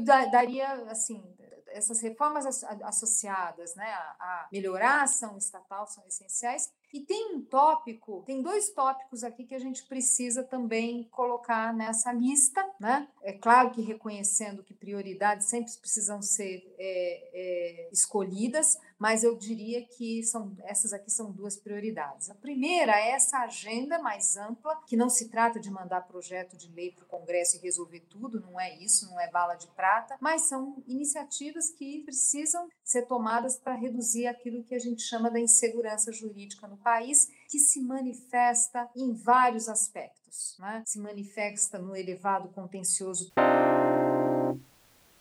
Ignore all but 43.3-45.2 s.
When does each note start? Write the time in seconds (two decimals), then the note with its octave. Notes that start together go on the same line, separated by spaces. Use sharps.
43.37 C3 C4 D4 D#4 F4